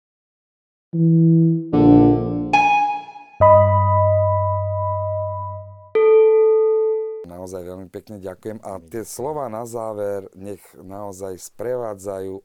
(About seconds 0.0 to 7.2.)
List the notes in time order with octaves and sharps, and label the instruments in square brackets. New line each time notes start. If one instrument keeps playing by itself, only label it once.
[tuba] E3
[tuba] A#1 [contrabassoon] D3
[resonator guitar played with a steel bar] G#5
[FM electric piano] G2 D#5 B5
[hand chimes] A4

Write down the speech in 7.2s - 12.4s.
naozaj veľmi pekne ďakujem. A tie slova na záver nech naozaj sprevádzajú